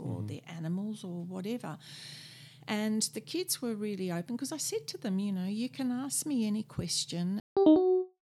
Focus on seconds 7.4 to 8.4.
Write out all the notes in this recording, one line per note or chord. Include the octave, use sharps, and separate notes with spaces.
G4
D#4
F#4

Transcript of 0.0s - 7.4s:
or their animals or whatever and the kids were really open because I said to them, you know, you can ask me any question.